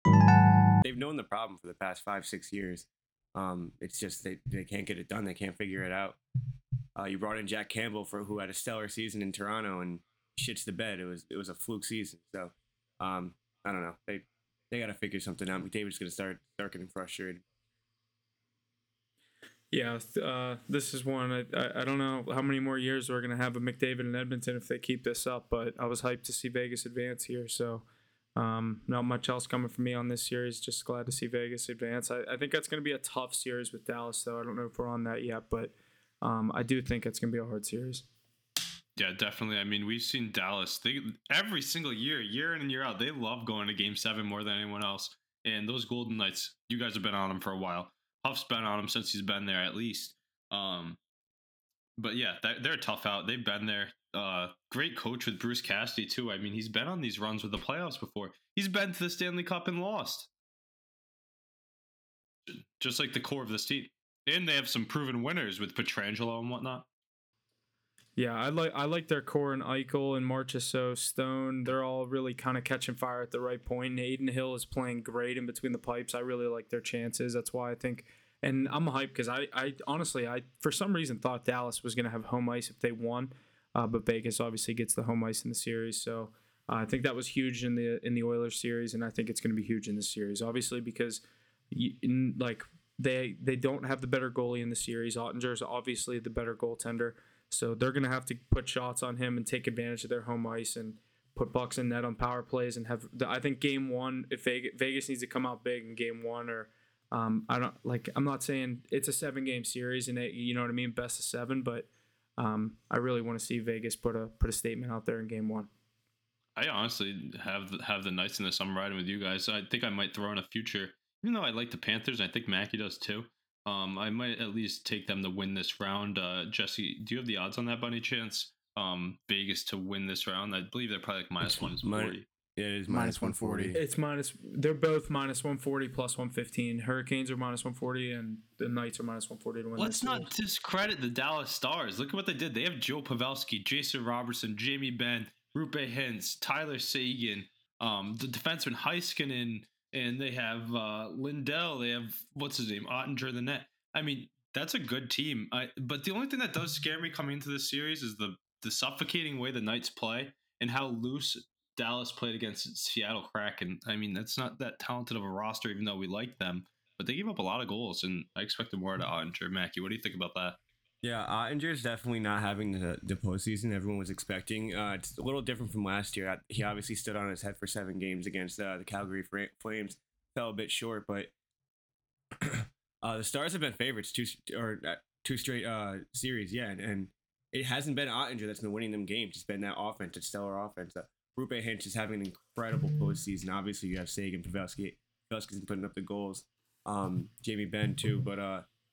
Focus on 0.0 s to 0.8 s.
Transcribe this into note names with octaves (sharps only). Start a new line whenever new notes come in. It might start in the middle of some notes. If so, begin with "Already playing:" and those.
G#2 D#3 F#3 B5
A5
G#5
F#5 A5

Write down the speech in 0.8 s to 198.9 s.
They've known the problem for the past five six years. Um, it's just they they can't get it done. They can't figure it out. Uh, you brought in Jack Campbell for who had a stellar season in Toronto and shits the bed. It was it was a fluke season. So um, I don't know. They they got to figure something out. McDavid's going to start start getting frustrated. Yeah, uh, this is one. I, I, don't know how many more years we're going to have a McDavid in Edmonton if they keep this up, but I was hyped to see Vegas advance here. So, um, not much else coming from me on this series. Just glad to see Vegas advance. I, I think that's going to be a tough series with Dallas, though. I don't know if we're on that yet, but um, I do think it's going to be a hard series. Yeah, definitely. I mean, we've seen Dallas. They every single year, year in and year out, they love going to Game Seven more than anyone else. And those Golden Knights, you guys have been on them for a while. Huff's been on him since he's been there, at least. Um, but yeah, that, they're tough out. They've been there. Uh, great coach with Bruce Cassidy too. I mean, he's been on these runs with the playoffs before. He's been to the Stanley Cup and lost. just like the core of this team. And they have some proven winners with Pietrangelo and whatnot. Yeah, I like I like their core and Eichel and Marchessault, Stone. They're all really kind of catching fire at the right point. And Adin Hill is playing great in between the pipes. I really like their chances. That's why I think, and I'm hyped because I, I honestly I for some reason thought Dallas was going to have home ice if they won, uh, but Vegas obviously gets the home ice in the series. So uh, I think that was huge in the in the Oilers series, and I think it's going to be huge in this series. Obviously because, you, in, like they they don't have the better goalie in the series. Oettinger is obviously the better goaltender. So they're going to have to put shots on him and take advantage of their home ice and put bucks in net on power plays and have. I think game one, if Vegas, needs to come out big in game one, or um, I don't like. I'm not saying it's a seven game series and it, you know what I mean, best of seven, but um, I really want to see Vegas put a put a statement out there in game one. I honestly have have the Knights in this. I'm riding with you guys. I think I might throw in a future, even though I like the Panthers. I think Mackie does too. Um, I might at least take them to win this round. Uh, Jesse, do you have the odds on that by any chance? Um, Vegas to win this round. I believe they're probably like minus one forty. Yeah, it is minus, minus 140. It's minus. They're both minus 140 plus 115. Hurricanes are minus 140, and the Knights are minus 140 to win. Let's not discredit the Dallas Stars. Look at what they did. They have Joe Pavelski, Jason Robertson, Jamie Benn, Roope Hintz, Tyler Seguin, um, the defenseman Heiskanen, and they have uh, Lindell. They have what's his name, Oettinger, the net. I mean, that's a good team. I, but the only thing that does scare me coming into this series is the the suffocating way the Knights play and how loose Dallas played against Seattle Kraken. I mean, that's not that talented of a roster, even though we like them. But they gave up a lot of goals, and I expected more to Oettinger. Mackie, what do you think about that? Yeah, Oettinger is definitely not having the, the postseason everyone was expecting. Uh, it's a little different from last year. He obviously stood on his head for seven games against uh, the Calgary Flames. Fell a bit short, but uh, the Stars have been favorites two or uh, two straight uh, series. Yeah, and, and, it hasn't been Oettinger that's been winning them games. It's been that offense, that stellar offense. Uh, Roope Hintz is having an incredible postseason. Obviously, you have Seguin, Pavelski. Pavelski's been putting up the goals. Um, Jamie Benn too, but uh,